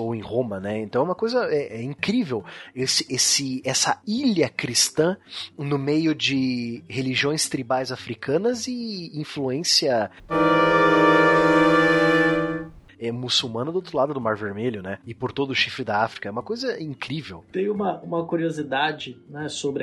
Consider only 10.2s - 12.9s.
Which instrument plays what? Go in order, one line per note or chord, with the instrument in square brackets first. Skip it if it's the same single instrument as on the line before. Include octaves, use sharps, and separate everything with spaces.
[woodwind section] G#2 A#4 D6 [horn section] D#3 E3 D5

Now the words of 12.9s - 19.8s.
é, muçulmana do outro lado do Mar Vermelho, né? E por todo o chifre da África. É uma coisa incrível. Tem uma, uma curiosidade né, sobre